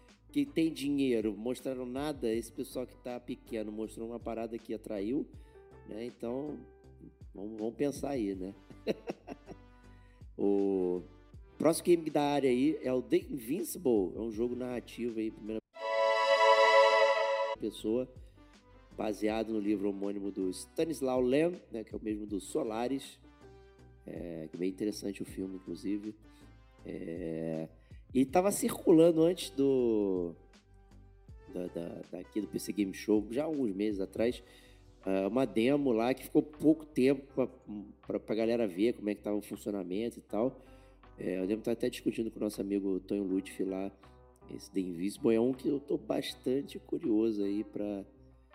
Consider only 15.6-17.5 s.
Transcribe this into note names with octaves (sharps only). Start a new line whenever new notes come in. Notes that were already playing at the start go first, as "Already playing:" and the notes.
A4 C#5 E5 B5